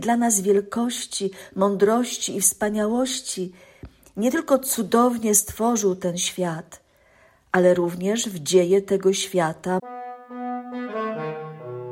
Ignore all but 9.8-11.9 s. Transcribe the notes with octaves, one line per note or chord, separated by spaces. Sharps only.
B3
B3
B3
G#3
A3
D#3
B2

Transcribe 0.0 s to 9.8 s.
dla nas wielkości, mądrości i wspaniałości, nie tylko cudownie stworzył ten świat, ale również w dzieje tego świata